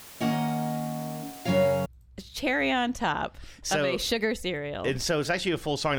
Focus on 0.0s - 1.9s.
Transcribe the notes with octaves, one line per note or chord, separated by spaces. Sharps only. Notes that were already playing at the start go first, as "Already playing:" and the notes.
D#3 A#3 C#4 D#5 F#5
F#2 C#3 F#3 C#4 C#5 F5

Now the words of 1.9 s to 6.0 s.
cherry on top So- of a sugar cereal And so it's actually a full song.